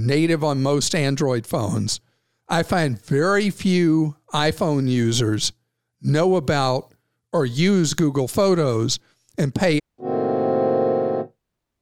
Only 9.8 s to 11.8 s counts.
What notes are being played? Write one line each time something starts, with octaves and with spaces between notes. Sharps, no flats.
A2 C3 D#3 A#3 C4 F#4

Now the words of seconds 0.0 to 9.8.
native on most Android phones. I find very few iPhone users know about or use Google Photos and pay